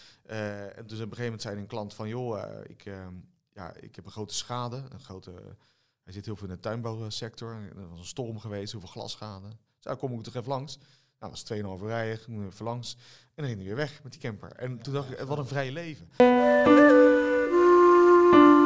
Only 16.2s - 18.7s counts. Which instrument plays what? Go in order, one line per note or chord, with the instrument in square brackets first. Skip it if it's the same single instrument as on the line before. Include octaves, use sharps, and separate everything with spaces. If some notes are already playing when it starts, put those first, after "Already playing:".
Already playing: [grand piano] B3
[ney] D5
[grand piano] D4 [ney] B4
[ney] D5
B4
F4
[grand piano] D4